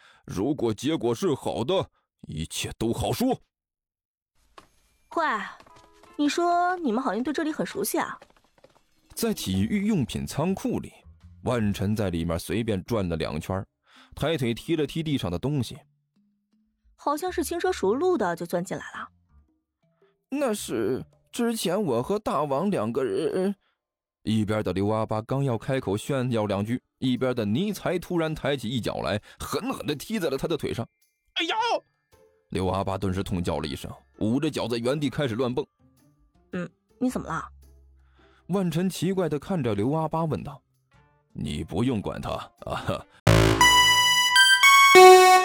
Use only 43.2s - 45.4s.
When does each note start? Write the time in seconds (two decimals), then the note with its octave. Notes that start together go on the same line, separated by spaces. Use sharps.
43.27 A1
43.61 B5
44.36 G6
44.63 C#6
44.95 F#4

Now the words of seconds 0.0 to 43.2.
如果结果是好的，一切都好说。喂，你说你们好像对这里很熟悉啊？在体育用品仓库里，万晨在里面随便转了两圈，抬腿踢了踢地上的东西，好像是轻车熟路的就钻进来了。那是之前我和大王两个人。一边的刘阿八刚要开口炫耀两句，一边的尼才突然抬起一脚来，狠狠地踢在了他的腿上。哎呀！刘阿八顿时痛叫了一声，捂着脚在原地开始乱蹦。嗯，你怎么了？万晨奇怪的看着刘阿八问道：“你不用管他啊，